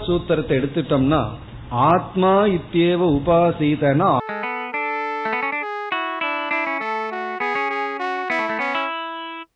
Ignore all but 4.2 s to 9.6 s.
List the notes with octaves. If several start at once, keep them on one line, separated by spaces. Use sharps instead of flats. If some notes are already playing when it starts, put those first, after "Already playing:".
Already playing: A4
G#3
B3
D4 A4
A3
B3
C#4
D4
G#4
E4 F#4
D4 E4
D4 E4
C#4
A3 A4
F#4
B3 G#4
C#4
G#4
F#4
B3 E4
A3
A3
B3 C#4
E4